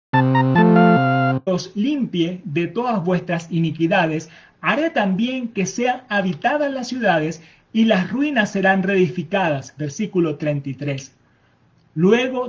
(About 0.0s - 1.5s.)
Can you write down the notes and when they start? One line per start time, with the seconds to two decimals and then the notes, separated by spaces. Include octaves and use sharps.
0.13 C3 A5
0.35 A#5
0.55 F3 A5
0.58 A3
0.76 F5
0.96 C3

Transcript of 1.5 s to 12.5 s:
os limpie de todas vuestras iniquidades, haré también que sean habitadas las ciudades y las ruinas serán reedificadas. Versículo 33. Luego